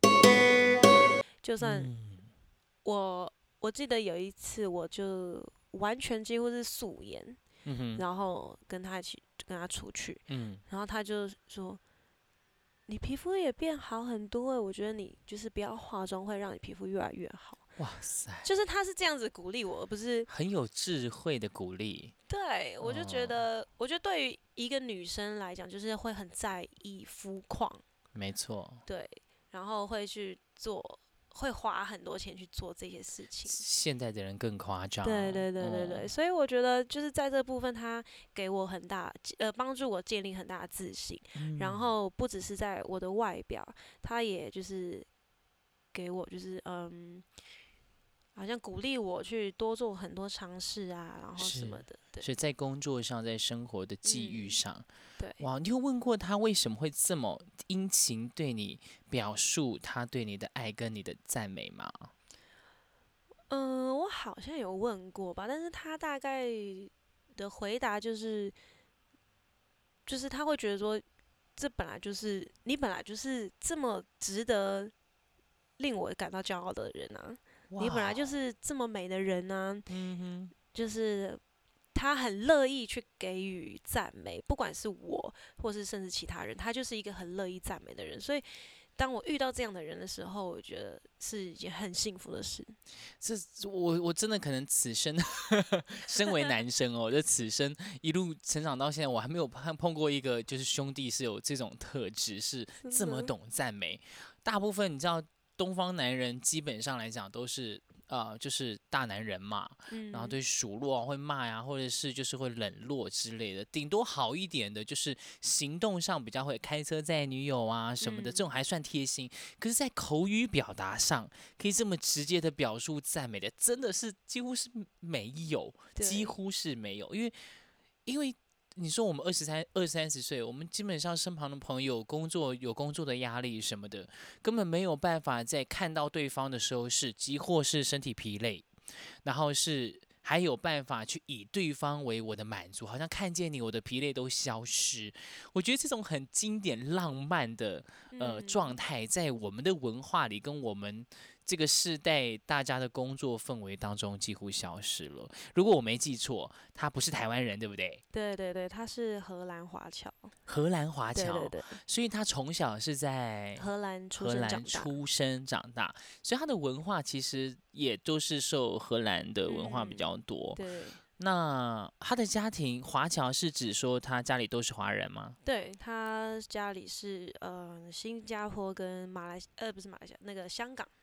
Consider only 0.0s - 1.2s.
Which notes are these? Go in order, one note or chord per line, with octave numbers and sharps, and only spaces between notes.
C#5
B3
C#5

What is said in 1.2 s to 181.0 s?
就算我我记得有一次，我就完全几乎是素颜，然后跟他一起跟他出去，然后他就说。你皮肤也变好很多哎，我觉得你就是不要化妆，会让你皮肤越来越好。哇塞！就是他是这样子鼓励我，而不是很有智慧的鼓励。对，我就觉得，我觉得对于一个女生来讲，就是会很在意肤况。没错。对，然后会去做。会花很多钱去做这些事情。现在的人更夸张。对对对对对，所以我觉得就是在这部分，他给我很大呃帮助，我建立很大的自信。然后不只是在我的外表，他也就是给我就是嗯。好像鼓励我去多做很多尝试啊，然后什么的。所以在工作上，在生活的际遇上，对，哇，你有问过他为什么会这么殷勤对你表述他对你的爱跟你的赞美吗？嗯，我好像有问过吧，但是他大概的回答就是，就是他会觉得说，这本来就是你本来就是这么值得令我感到骄傲的人啊。你本来就是这么美的人呢，嗯哼，就是他很乐意去给予赞美，不管是我，或是甚至其他人，他就是一个很乐意赞美的人，所以。当我遇到这样的人的时候，我觉得是一件很幸福的事。这我我真的可能此生，身为男生哦，就此生一路成长到现在，我还没有碰碰过一个就是兄弟是有这种特质，是这么懂赞美。大部分你知道，东方男人基本上来讲都是。呃，就是大男人嘛，然后对数落会骂呀，或者是就是会冷落之类的。顶多好一点的，就是行动上比较会开车载女友啊什么的，这种还算贴心。可是，在口语表达上，可以这么直接的表述赞美的，真的是几乎是没有，几乎是没有，因为因为。你说我们二十三、二三十岁，我们基本上身旁的朋友工作有工作的压力什么的，根本没有办法在看到对方的时候是，即或是身体疲累，然后是。还有办法去以对方为我的满足，好像看见你，我的疲累都消失。我觉得这种很经典浪漫的呃状态，在我们的文化里，跟我们这个世代大家的工作氛围当中几乎消失了。如果我没记错，他不是台湾人，对不对？对对对，他是荷兰华侨。荷兰华侨，对对对。所以他从小是在荷兰荷兰出生长大，所以他的文化其实。也都是受荷兰的文化比较多。对，那他的家庭华侨是指说他家里都是华人吗？对他家里是呃新加坡跟马来呃不是马来西亚那个香港